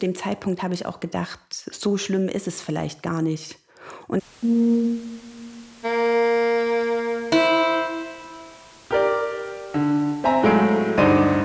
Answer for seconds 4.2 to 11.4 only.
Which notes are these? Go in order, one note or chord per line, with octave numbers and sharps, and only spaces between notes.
A#3
A#3
E4 C5
G4 A#4 D5
D3
C4 E5 G#5 A#5
A2 F#3 G#3 A3 F5 D7
D2 G2 D#4 C5 D5 D#7